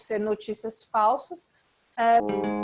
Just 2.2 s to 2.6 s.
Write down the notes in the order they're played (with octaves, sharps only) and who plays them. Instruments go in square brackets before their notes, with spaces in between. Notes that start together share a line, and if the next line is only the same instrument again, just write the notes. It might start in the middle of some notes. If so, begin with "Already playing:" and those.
Already playing: [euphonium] G#2
[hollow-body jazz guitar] G3
G#3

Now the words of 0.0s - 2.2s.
ser notícias falsas, é,